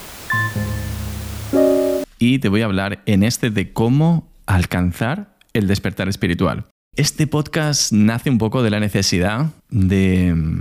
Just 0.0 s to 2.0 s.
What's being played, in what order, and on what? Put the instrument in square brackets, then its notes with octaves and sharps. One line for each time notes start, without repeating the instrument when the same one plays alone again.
[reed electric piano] A2 C6 A6
D2 G#2
C#4 F#4 D5 D#5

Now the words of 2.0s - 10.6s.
y te voy a hablar en este de cómo alcanzar el despertar espiritual. Este podcast nace un poco de la necesidad de,